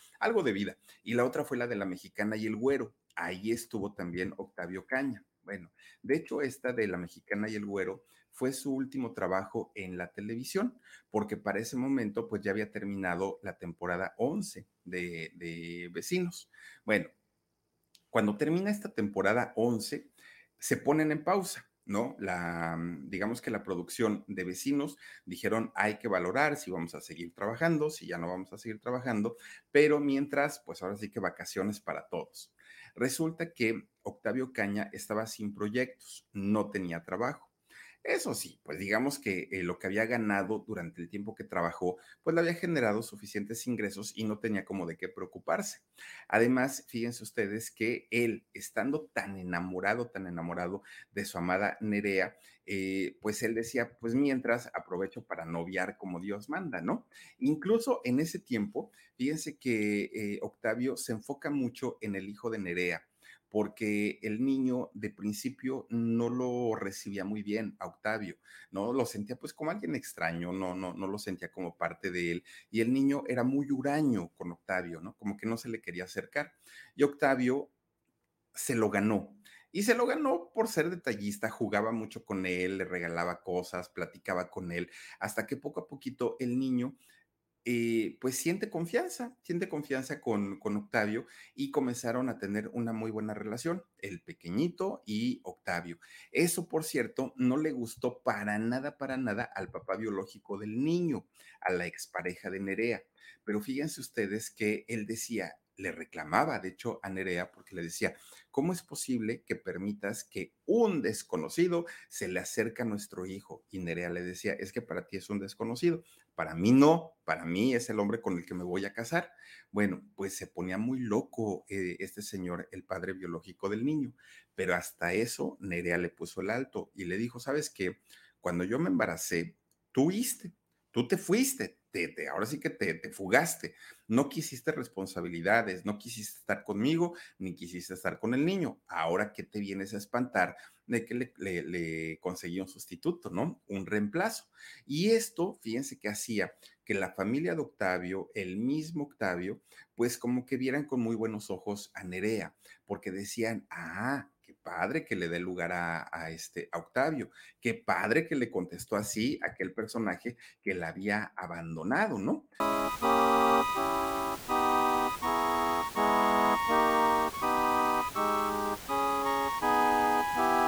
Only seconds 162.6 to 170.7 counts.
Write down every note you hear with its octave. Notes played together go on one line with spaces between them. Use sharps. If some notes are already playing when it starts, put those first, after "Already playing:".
Already playing: G#3 C#4 E4 B5 D#6
A#3 C#4 G4 B5 D#6
C#4 E4 G4
B3 D#4 G4 B5 D#6
B3 E4 G#4 A#5 C#6
G#3 B3 E4 G#4 A#5 C#6
A#3 D#4 G4
C#6
B3 D#4 G4 B5 D#6
G#3 D#4 G4 C#6 E6
C#4 G#4 B5 D#6
A#5 C#6
B3 D#4 G#4 G#5 B5
B3 E4 G4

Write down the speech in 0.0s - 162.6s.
algo de vida. Y la otra fue la de La Mexicana y el Güero. Ahí estuvo también Octavio Caña. Bueno, de hecho, esta de La Mexicana y el Güero fue su último trabajo en la televisión, porque para ese momento pues ya había terminado la temporada 11 de, de Vecinos. Bueno, cuando termina esta temporada 11, se ponen en pausa, ¿no? La, mm, digamos que la producción de vecinos dijeron hay que valorar si vamos a seguir trabajando, si ya no vamos a seguir trabajando, pero mientras, pues ahora sí que vacaciones para todos. Resulta que Octavio Caña estaba sin proyectos, no tenía trabajo. Eso sí, pues digamos que eh, lo que había ganado durante el tiempo que trabajó, pues le había generado suficientes ingresos y no tenía como de qué preocuparse. Además, fíjense ustedes que él, estando tan enamorado, tan enamorado de su amada Nerea, eh, pues él decía, pues mientras aprovecho para noviar como Dios manda, ¿no? Incluso en ese tiempo, fíjense que eh, Octavio se enfoca mucho en el hijo de Nerea porque el niño de principio no lo recibía muy bien a Octavio, ¿no? Lo sentía pues como alguien extraño, no, no, no lo sentía como parte de él. Y el niño era muy huraño con Octavio, ¿no? Como que no se le quería acercar. Y Octavio se lo ganó. Y se lo ganó por ser detallista, jugaba mucho con él, le regalaba cosas, platicaba con él, hasta que poco a poquito el niño pues siente confianza, siente confianza con, con Octavio y comenzaron a tener una muy buena relación, el pequeñito y Octavio. Eso, por cierto, no le gustó para nada, para nada al papá biológico del niño, a la expareja de Nerea. Pero fíjense ustedes que él decía, le reclamaba, de hecho, a Nerea, porque le decía, ¿cómo es posible que permitas que un desconocido se le acerque a nuestro hijo? Y Nerea le decía, es que para ti es un desconocido, para mí no, para mí es el hombre con el que me voy a casar. Bueno, pues se ponía muy loco eh, este señor, el padre biológico del niño, pero hasta eso Nerea le puso el alto y le dijo, ¿sabes qué? Cuando yo me embaracé, tú viste, tú te fuiste, te, ahora sí que te, fugaste, no quisiste responsabilidades, no quisiste estar conmigo, ni quisiste estar con el niño. Ahora que te vienes a espantar de que le, le, conseguí un sustituto, ¿no? Un reemplazo. Y esto, fíjense que hacía que la familia de Octavio, el mismo Octavio, pues como que vieran con muy buenos ojos a Nerea, porque decían, ah, qué padre que le dé lugar a, este Octavio, qué padre que le contestó así aquel personaje que la había abandonado, ¿no?